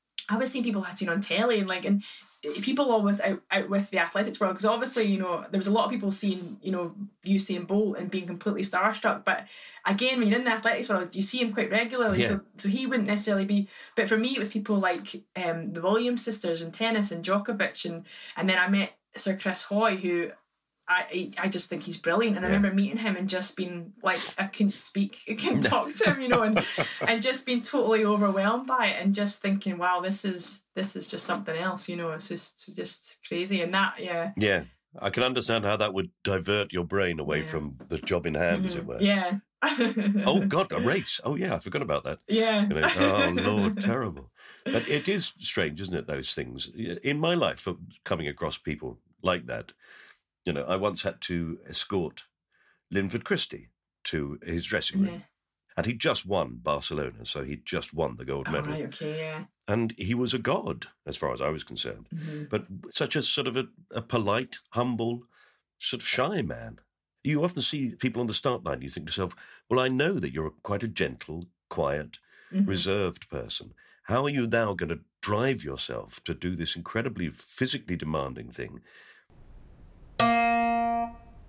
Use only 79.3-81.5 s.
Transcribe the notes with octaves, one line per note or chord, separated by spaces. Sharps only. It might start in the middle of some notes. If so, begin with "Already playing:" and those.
A#3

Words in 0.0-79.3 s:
I was seeing people I'd seen on telly and like and people always out, out with the athletics world because obviously you know there was a lot of people seeing you know Usain Bolt and being completely starstruck but again when you're in the athletics world you see him quite regularly Yeah. so so he wouldn't necessarily be but for me it was people like um, the Williams sisters and tennis and Djokovic and and then I met Sir Chris Hoy who I, I just think he's brilliant, and I remember meeting him and just being like I couldn't speak, I couldn't talk to him, you know, and and just being totally overwhelmed by it, and just thinking, wow, this is this is just something else, you know, it's just just crazy, and that, yeah, Yeah. I can understand how that would divert your brain away Yeah. from the job in hand, as it mm-hmm. were. yeah, Oh, God, a race. Oh, yeah, I forgot about that. yeah, You know, oh Lord, terrible. But it is strange, isn't it? Those things in my life, for coming across people like that. You know, I once had to escort Linford Christie to his dressing room, yeah. and he'd just won Barcelona, so he'd just won the gold Oh, medal, right, okay, yeah, and he was a god as far as I was concerned. Mm-hmm. But such a sort of a, a polite, humble, sort of shy man. You often see people on the start line. You think to yourself, "Well, I know that you're quite a gentle, quiet, Mm-hmm. reserved person. How are you now going to drive yourself to do this incredibly physically demanding thing,